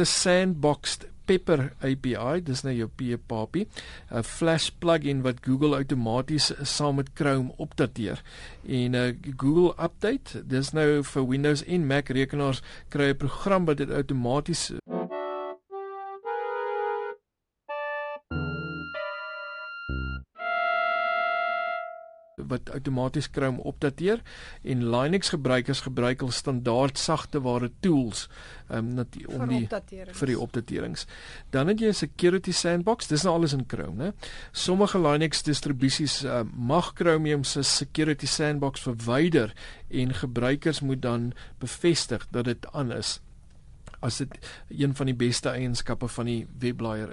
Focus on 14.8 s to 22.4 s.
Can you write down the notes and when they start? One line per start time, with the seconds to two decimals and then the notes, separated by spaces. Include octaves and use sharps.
14.89 F3 F#3 A3 B3
15.10 D4 F#4 E5
15.72 G4
16.25 G#4 A#4 B4
17.69 D5 A5
18.31 E2 D3 F6
18.94 D5 D#5 B5
19.89 C2
20.40 E5 F5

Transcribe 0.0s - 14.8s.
sandboxed Pepper API, dis nou jou PAPI, 'n Flash plugin wat Google outomaties saam met Chrome opdateer. En 'n uh, Google Update, dis nou vir Windows en Mac rekenaars kry 'n program wat dit outomaties